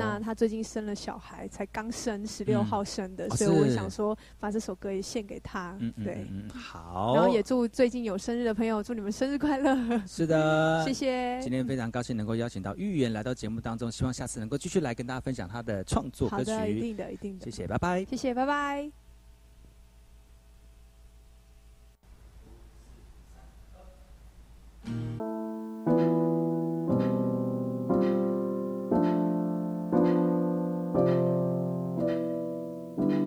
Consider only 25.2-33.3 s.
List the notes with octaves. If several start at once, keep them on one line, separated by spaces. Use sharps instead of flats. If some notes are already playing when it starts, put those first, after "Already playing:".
Already playing: A3 E4 A4
E3 B3 F4 B4 D5
B2 G3 C4
G3 C4 F4
F3 A3 D4 A4
F3 B3 D4
C3 F3 C4 G4 D5
B3 E4 B4 D5
D3 G3 B3 E4